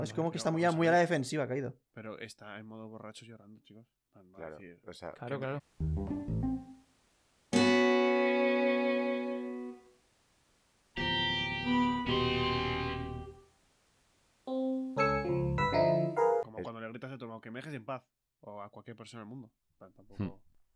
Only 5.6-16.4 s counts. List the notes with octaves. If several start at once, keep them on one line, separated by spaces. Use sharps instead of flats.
D#2
G2
D4
A1
C4
B3 C#4 F#4
D1 E2 F3 G4 A#5
B3 B5
D#1 B2 C#4 G4 C6
C4
C#2 C#4 A4 G#5 E6 C#7
C#2 F3
G1 G2 B4 E6 B6
D3 F3 D#4 E4
G#4 A#4 B4 F5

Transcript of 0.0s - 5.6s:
es como ¿eh? que Pero está muy, a muy a la defensiva, caído. Pero está en modo borracho llorando, chicos. Claro, decir, o sea, Claro, que- claro.